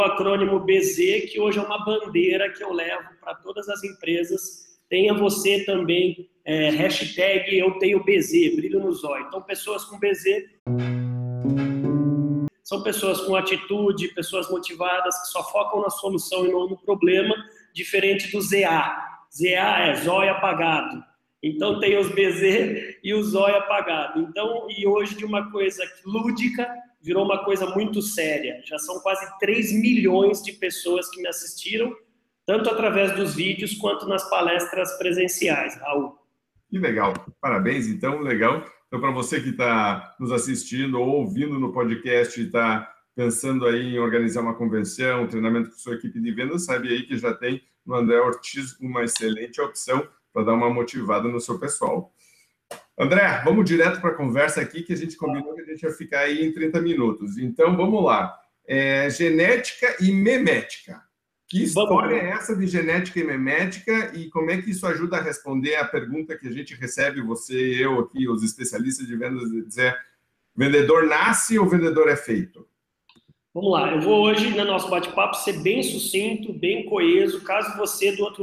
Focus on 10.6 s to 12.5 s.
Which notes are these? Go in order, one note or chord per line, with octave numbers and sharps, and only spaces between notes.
B2
C#3
D3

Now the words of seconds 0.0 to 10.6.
o acrônimo BZ, que hoje é uma bandeira que eu levo para todas as empresas tenha você também, é, hashtag eu tenho BZ, brilho no zóio. Então, pessoas com BZ